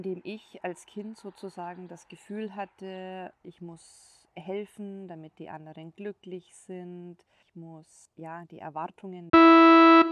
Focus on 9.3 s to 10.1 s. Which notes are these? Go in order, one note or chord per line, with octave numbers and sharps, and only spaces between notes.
E4